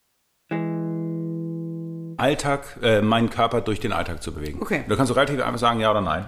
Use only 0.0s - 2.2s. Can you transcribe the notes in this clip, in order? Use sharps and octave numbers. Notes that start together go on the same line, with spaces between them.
E3 G#3